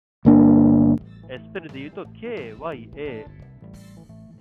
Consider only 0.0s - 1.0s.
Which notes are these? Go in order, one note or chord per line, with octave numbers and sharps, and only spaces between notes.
G1 A#3 D4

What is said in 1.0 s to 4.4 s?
えー、スペルで言うと、KYASH、